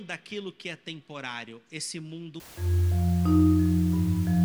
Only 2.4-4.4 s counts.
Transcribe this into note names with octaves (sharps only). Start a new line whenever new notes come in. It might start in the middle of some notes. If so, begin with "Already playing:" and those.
F2
F3
F2 D#4
F3
G2
F3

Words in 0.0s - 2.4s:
daquilo que é temporário. Esse mundo